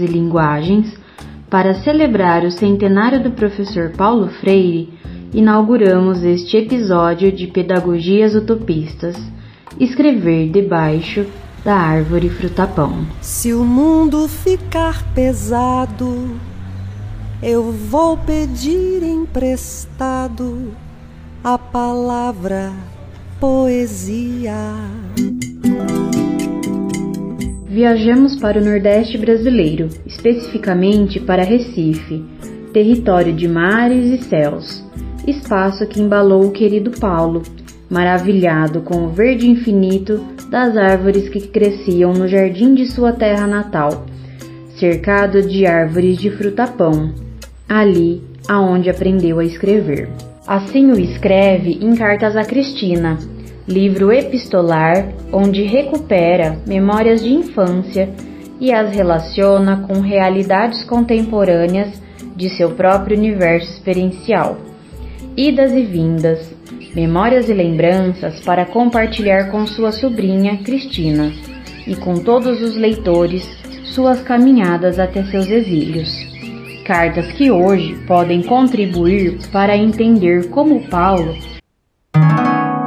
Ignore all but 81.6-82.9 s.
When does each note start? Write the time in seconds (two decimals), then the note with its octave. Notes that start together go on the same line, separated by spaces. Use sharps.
82.14 D#3
82.22 C#4
82.30 A3
82.37 B3
82.45 C#4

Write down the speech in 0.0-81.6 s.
e linguagens, para celebrar o centenário do professor Paulo Freire, inauguramos este episódio de Pedagogias Utopistas, escrever debaixo da árvore frutapão. Se o mundo ficar pesado, eu vou pedir emprestado a palavra poesia. Viajamos para o Nordeste brasileiro, especificamente para Recife, território de mares e céus, espaço que embalou o querido Paulo, maravilhado com o verde infinito das árvores que cresciam no jardim de sua terra natal, cercado de árvores de frutapão, ali aonde aprendeu a escrever. Assim o escreve em cartas a Cristina, livro epistolar onde recupera memórias de infância e as relaciona com realidades contemporâneas de seu próprio universo experiencial. Idas e vindas, memórias e lembranças para compartilhar com sua sobrinha Cristina e com todos os leitores suas caminhadas até seus exílios cartas que hoje podem contribuir para entender como Paulo